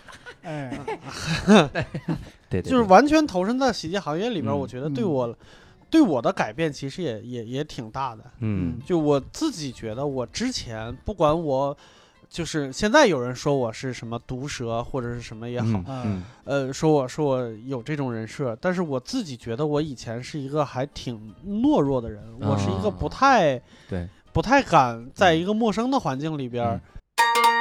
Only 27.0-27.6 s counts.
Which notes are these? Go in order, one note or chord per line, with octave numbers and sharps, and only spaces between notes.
A#3 A#5
A#3
A#5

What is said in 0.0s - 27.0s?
哎，对对，就是完全投身在喜剧行业里边，嗯我觉得对嗯我对我的改变其实也也也挺大的。嗯就我自己觉得，我之前不管我。就是现在有人说我是什么毒舌或者是什么也好，嗯呃，说我说我有这种人设，但是我自己觉得我以前是一个还挺懦弱的人，我是一个不太对。不太敢在一个陌生的环境里边